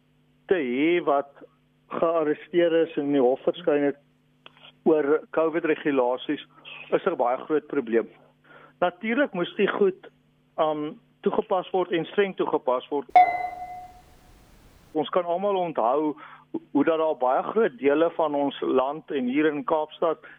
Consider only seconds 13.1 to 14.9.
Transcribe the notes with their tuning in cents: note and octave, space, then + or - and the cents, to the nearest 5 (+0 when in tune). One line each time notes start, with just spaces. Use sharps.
F#5 -35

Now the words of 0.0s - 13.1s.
te hê wat gearresteer is en in die hof verskyn het oor COVID regulasies is 'n baie groot probleem. Natuurlik moes die goed um toegepas word en streng toegepas word.